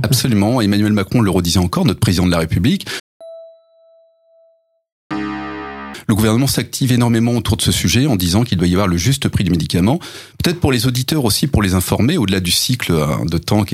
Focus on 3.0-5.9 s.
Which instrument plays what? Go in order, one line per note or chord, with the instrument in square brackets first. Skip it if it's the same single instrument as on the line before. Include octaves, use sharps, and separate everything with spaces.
[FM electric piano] E5
[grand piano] C#2 [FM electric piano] D#4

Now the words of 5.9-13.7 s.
Le gouvernement s'active énormément autour de ce sujet en disant qu'il doit y avoir le juste prix du médicament. Peut-être pour les auditeurs aussi, pour les informer, au-delà du cycle hein, de temps qui